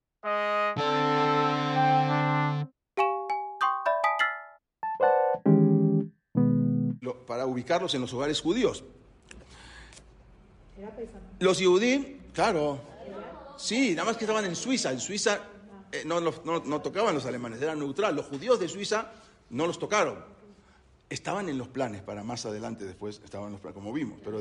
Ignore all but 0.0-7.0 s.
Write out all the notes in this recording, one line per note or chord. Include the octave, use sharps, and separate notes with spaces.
G#3 D#5
D3 C4 A4 D5
G5
D4
G4 F5 G#5 C#6 E7
G#5
G5 C6 C#6 D#6 G6
D5 E5 B5 G6
G#5 A5 D#6 B6 D7
E6 F6 A6 B6 C7 F#7
A5
B4 C5 D5 F#5 A5
D#3 E3 G#3 C#4 G4
B2 D#3 G#3 B3